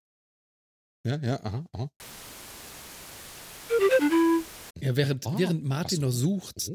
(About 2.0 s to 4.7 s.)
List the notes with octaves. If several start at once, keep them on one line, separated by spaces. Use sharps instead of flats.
A#4
G4
C5
D4
E4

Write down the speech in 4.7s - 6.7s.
Ja, während, Ah, während Martin noch sucht, Oh.